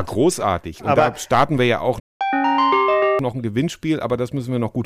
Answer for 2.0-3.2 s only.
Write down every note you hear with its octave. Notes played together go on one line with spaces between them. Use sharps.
G5
C#4
A#5
C6
G4
D#5
G4